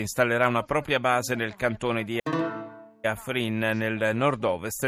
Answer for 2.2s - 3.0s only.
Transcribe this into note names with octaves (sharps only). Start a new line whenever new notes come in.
D#3
E3
A2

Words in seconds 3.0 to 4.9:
Afrin nel nord-ovest